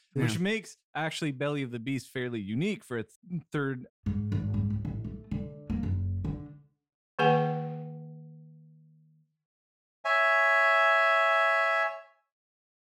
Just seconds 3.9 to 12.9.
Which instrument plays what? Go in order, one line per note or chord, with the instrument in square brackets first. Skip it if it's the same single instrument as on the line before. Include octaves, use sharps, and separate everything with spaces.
[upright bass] G#2
G#1
G#2
C#2
A1
A3
D3
A#3
F#1
D3
[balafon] D#3 A#3 G#4 B4 F#5 G#5
[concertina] C#5 E5 G#5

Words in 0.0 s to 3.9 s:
which makes actually Belly of the Beast fairly unique for its third